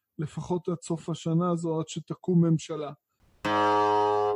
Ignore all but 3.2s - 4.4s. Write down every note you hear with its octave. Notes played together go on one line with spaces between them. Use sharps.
G#2